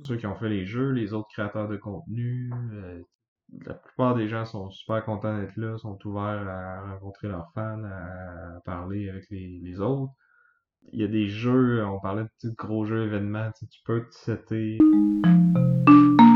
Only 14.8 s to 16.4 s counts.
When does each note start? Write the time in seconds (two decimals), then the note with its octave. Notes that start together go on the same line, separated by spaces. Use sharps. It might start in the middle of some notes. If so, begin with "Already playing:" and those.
Already playing: D#4
14.93 G#3
15.24 F3
15.56 C3
15.87 D4
16.19 A#3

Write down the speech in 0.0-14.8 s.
Ceux qui ont fait les jeux, les autres créateurs de contenu. euh, la plupart des gens sont super contents d'être là, sont ouverts à rencontrer leurs fans, à parler avec les, les autres. Il y a des jeux, on parlait de gros jeux événements, tu peux te setter